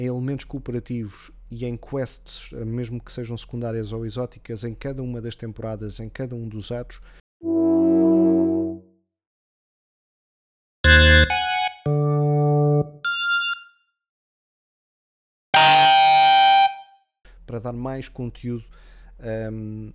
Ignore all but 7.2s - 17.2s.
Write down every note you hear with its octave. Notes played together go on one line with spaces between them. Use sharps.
F#2 E4
D#2 C5 F#6 G#6 A6
F#5 G#5
D3
F6
G5 A#5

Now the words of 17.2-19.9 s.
para dar mais conteúdo um,